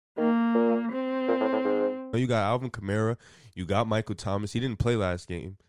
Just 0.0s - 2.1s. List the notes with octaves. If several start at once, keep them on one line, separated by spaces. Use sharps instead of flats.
D#3 A#3
A#2
C4
A#2
A2
A2
G#2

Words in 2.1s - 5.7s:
you got Alvin Kamara, you got Michael Thomas. He didn't play last game.